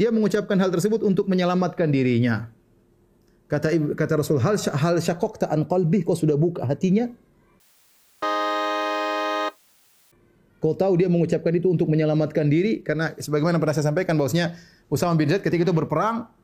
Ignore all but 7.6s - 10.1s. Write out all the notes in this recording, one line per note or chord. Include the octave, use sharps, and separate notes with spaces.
D#4 G#4 C5 D#5